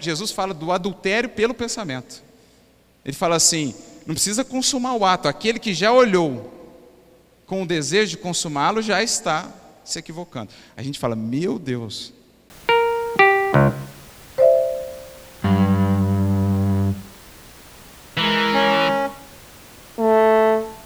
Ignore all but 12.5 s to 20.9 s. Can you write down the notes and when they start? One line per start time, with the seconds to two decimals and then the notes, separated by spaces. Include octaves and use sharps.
12.69 A#4
13.19 G4
13.54 C#2
14.38 C5 D5 E5
15.44 G2 F#3
18.17 E3 G#3 A#4
18.54 C#4
19.99 A3